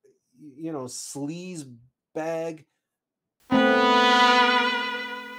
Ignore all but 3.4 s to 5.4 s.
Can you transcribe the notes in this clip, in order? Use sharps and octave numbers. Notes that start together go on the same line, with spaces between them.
A3 B3 C4 B4